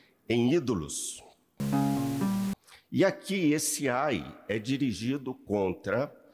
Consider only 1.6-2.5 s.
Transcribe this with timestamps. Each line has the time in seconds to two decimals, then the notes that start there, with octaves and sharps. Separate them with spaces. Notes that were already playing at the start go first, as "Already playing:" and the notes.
Already playing: C#2
1.73 C#3
1.97 A#2
2.21 G3